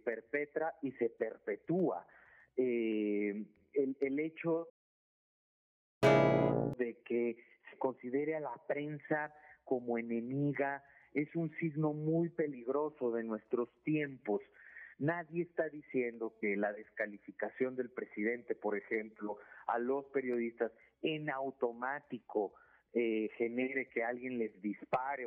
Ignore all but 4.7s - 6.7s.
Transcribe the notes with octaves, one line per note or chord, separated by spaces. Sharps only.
A#1 C#3 G#3 D4 E4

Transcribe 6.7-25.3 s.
de que se considere a la prensa como enemiga es un signo muy peligroso de nuestros tiempos. Nadie está diciendo que la descalificación del presidente, por ejemplo, a los periodistas en automático eh, genere que alguien les dispare